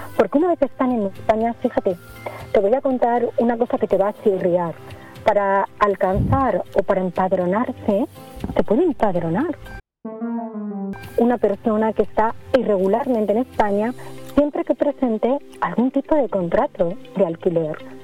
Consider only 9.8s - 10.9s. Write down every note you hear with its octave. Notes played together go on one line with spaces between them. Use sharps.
A3
A#3
A3
G#3
G3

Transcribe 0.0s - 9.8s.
porque una vez que están en España, fíjate, te voy a contar una cosa que te va a chirriar. Para alcanzar o para empadronarse, se puede empadronar